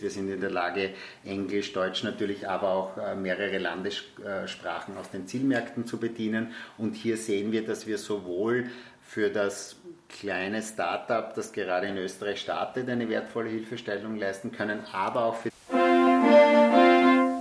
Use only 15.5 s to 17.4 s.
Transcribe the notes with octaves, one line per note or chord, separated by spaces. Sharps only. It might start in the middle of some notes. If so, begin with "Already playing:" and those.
C4 F4
A#3 D4
C4 F4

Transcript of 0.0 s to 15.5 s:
Wir sind in der Lage, Englisch, Deutsch natürlich, aber auch äh, mehrere Landessprachen aus den Zielmärkten zu bedienen. Und hier sehen wir, dass wir sowohl für das kleine Startup, das gerade in Österreich startet, eine wertvolle Hilfestellung leisten können, aber auch für